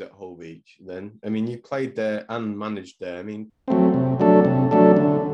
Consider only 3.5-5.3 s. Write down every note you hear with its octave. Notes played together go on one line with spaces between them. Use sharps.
F#3 A3 C4
C3
F#3 A3 D4 A4
C3
F#3 A3 D4 A4
D3